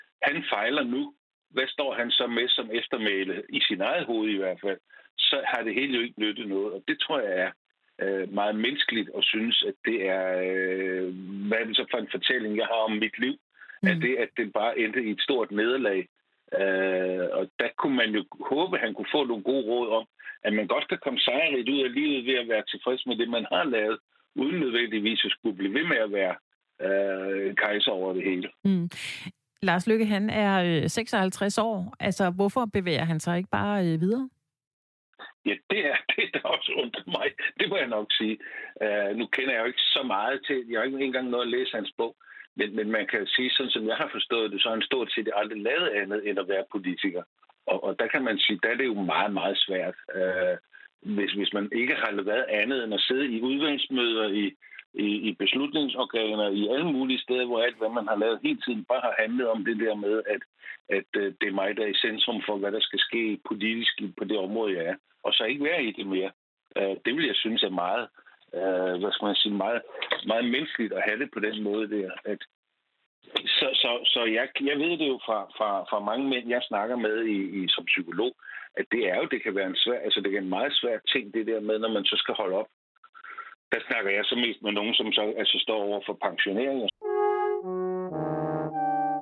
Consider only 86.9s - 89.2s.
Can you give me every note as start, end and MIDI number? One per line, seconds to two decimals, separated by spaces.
87.03 87.57 66
87.03 87.57 68
87.63 88.08 54
87.63 88.08 66
88.10 88.66 40
88.10 88.66 50
88.10 88.66 51
88.72 89.20 51
88.72 89.20 62
88.72 89.20 79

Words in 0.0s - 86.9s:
han fejler nu, hvad står han så med som eftermæle, i sin eget hoved i hvert fald, så har det hele jo ikke nyttet noget. Og det tror jeg er øh, meget menneskeligt at synes, at det er, øh, hvad er det så for en fortælling, jeg har om mit liv, mm. at det, at det bare endte i et stort nederlag. Øh, og der kunne man jo håbe, at han kunne få nogle gode råd om, at man godt kan komme sejrigt ud af livet ved at være tilfreds med det, man har lavet, uden nødvendigvis at skulle blive ved med at være øh, kejser over det hele. Mm. Lars Lykke, han er 56 øh, år. Altså, hvorfor bevæger han sig ikke bare øh, videre? Ja, det er det, der også undrer mig. Det må jeg nok sige. Uh, nu kender jeg jo ikke så meget til, jeg har ikke engang noget at læse hans bog, men, men man kan sige, sådan som jeg har forstået det, så har han stort set aldrig lavet andet end at være politiker. Og, og der kan man sige, der er det jo meget, meget svært. Øh, hvis, hvis man ikke har været andet end at sidde i udvalgsmøder, i, i, i beslutningsorganer, i alle mulige steder, hvor alt, hvad man har lavet hele tiden, bare har handlet om det der med, at, at øh, det er mig, der er i centrum for, hvad der skal ske politisk på det område, jeg er. Og så ikke være i det mere. Øh, det vil jeg synes er meget, øh, hvad skal man sige, meget, meget menneskeligt at have det på den måde der. At, så så, så jeg, jeg ved det jo fra, fra, fra mange mænd, jeg snakker med i, i, som psykolog, at det er jo, det kan være en svær, altså det er en meget svær ting, det der med, når man så skal holde op der snakker jeg så mest med nogen, som så altså, står over for pensionering og